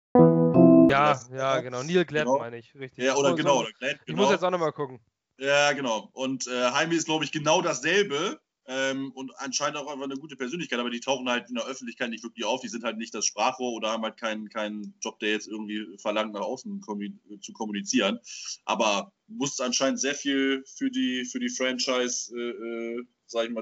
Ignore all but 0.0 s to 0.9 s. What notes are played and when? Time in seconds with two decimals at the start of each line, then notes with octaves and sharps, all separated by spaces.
0.15 E3 B3
0.54 C3 F3 C4 E4 E5